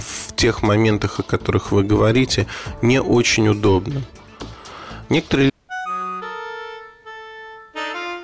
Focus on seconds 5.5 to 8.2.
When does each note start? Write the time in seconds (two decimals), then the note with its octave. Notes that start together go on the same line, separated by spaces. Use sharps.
5.70 F#5
5.86 F#3 D#6
6.21 A4 A#4
7.06 A4
7.76 D4 D#4 A4
7.94 F4 F5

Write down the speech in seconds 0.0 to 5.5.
в тех моментах, о которых вы говорите, не очень удобным. Некоторые